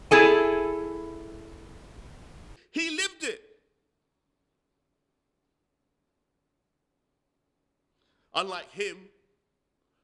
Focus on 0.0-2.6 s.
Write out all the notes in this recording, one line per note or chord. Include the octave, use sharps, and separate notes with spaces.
E4 G#4 A4 G#5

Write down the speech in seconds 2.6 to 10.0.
He lived it. Unlike him,